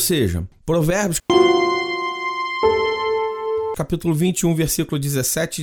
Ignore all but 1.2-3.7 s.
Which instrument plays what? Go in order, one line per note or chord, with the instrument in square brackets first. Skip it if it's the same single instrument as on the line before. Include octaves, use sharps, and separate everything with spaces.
[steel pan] F4 F#4 [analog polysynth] C6
[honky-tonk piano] A4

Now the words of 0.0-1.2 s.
seja, Provérbios